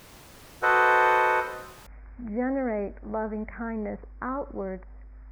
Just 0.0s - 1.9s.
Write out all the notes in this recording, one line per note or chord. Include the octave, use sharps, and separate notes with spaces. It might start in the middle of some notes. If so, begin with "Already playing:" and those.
F#4 A4 B4 C5 D#5 F#5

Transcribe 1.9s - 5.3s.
generate loving kindness outwards